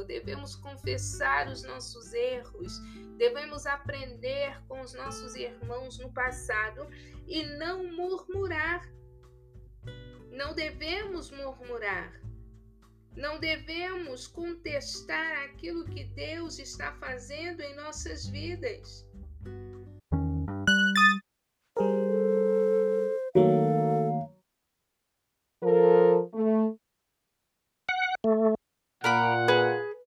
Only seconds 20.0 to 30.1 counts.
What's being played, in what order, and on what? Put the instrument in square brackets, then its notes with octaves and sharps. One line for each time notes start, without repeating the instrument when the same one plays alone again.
[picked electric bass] E2 D#3 C#4
G2
[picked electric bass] G3 [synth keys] F#6
[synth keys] D#6 A6
[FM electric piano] G3 G#4 A#4 [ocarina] C5
[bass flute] A4
[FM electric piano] D#3 A3 A#3 [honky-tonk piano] F#3 [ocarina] A4 [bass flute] F5
[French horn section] F3 A4 A#4
A3
[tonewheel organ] F#5
A3
[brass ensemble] A#2 [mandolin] A#4 B5 D6 [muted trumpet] F#5
[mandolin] G#4 [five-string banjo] B4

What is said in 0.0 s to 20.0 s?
Devemos confessar os nossos erros, devemos aprender com os nossos irmãos no passado e não murmurar. Não devemos murmurar. Não devemos contestar aquilo que Deus está fazendo em nossas vidas.